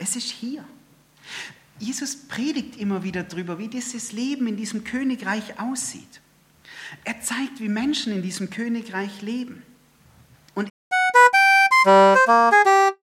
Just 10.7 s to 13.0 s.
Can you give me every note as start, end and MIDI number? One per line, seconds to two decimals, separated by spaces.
10.92 11.09 78
11.15 11.26 71
11.34 11.66 79
11.71 11.82 84
11.86 12.14 55
12.15 12.24 72
12.27 12.49 58
12.52 12.62 68
12.66 12.88 67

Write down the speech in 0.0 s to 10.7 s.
es ist hier. Jesus predigt immer wieder darüber, wie dieses Leben in diesem Königreich aussieht. Er zeigt, wie Menschen in diesem Königreich leben. Und